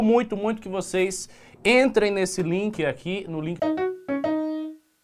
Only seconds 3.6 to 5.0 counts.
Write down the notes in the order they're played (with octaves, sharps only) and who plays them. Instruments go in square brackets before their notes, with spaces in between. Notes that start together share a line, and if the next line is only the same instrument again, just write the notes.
[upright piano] D#4
F#4
C#4
D#4